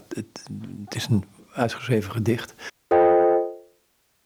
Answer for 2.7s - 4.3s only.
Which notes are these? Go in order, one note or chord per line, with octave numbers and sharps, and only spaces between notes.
F4 A4 C5 D#5 G5